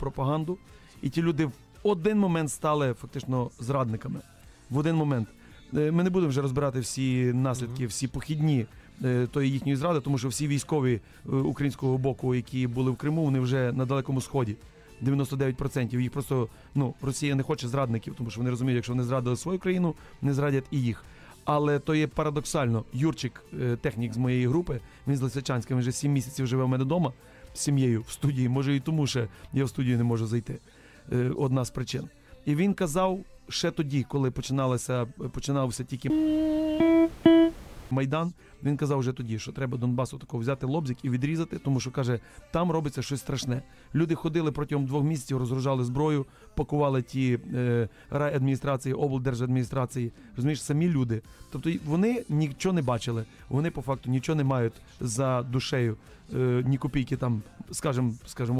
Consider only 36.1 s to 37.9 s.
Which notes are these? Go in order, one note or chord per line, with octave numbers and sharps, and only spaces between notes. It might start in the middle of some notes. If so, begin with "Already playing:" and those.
Already playing: D#4
E4
E4